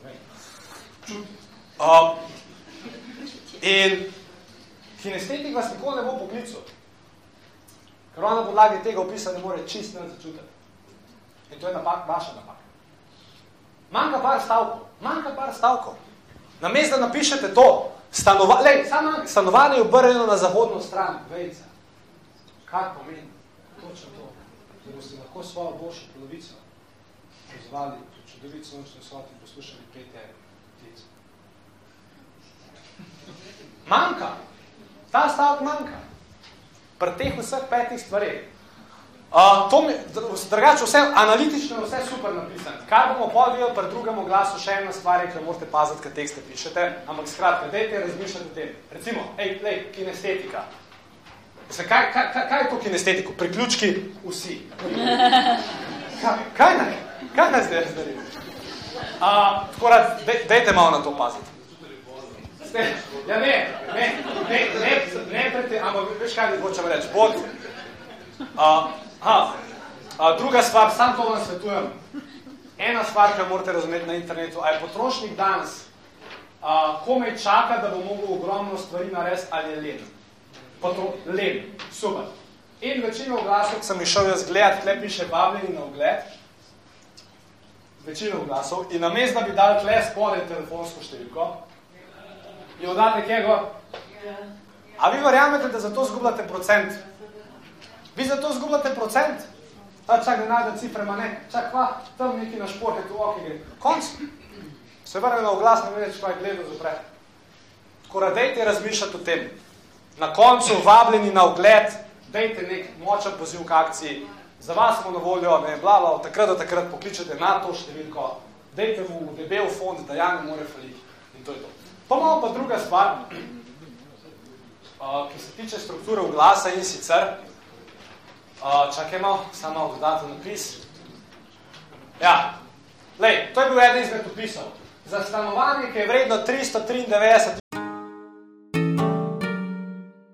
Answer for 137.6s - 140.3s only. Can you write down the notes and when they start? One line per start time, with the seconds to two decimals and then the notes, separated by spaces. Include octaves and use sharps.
137.72 G#3 D#4
138.74 E3 C#4 A4 D#5
138.97 C#3 G3 A3
139.41 F#3 A#4 D5